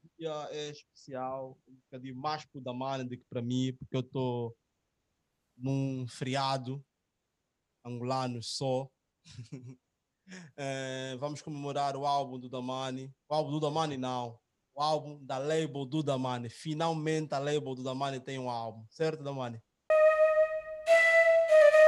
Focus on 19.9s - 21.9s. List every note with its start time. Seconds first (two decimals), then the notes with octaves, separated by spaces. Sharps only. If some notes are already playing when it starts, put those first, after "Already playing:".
Already playing: D#5
20.88 E5
21.49 D#5
21.62 D5
21.72 D#5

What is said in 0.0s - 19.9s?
dia é especial, um bocadinho mais para o Damani do que para mim, porque eu estou num feriado angolano só. uh, vamos comemorar o álbum do Damani. O álbum do Damani não, o álbum da label do Damani. Finalmente a label do Damani tem um álbum, certo, Damani?